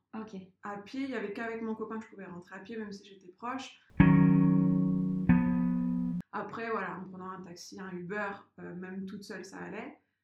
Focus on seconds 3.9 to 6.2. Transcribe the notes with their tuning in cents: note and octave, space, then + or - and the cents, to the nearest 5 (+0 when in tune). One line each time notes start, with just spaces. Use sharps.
D#3 +0 F#3 +0 C#4 +0
F3 +35 B3 +0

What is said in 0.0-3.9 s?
Ok. À pied, il y avait qu'avec mon copain que je pouvais rentrer à pied, même si j'étais proche.